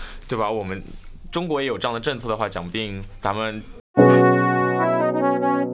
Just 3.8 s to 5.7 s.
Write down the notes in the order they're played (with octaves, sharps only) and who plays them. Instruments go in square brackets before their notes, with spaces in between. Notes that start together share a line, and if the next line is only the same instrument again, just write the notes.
[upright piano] B2 F#3 C#4 G#4 B4 [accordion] F#4
[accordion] E4
D#4
D#4
C#4
C#4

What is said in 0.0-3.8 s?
对吧？我们中国也有这样的政策的话，讲不定咱们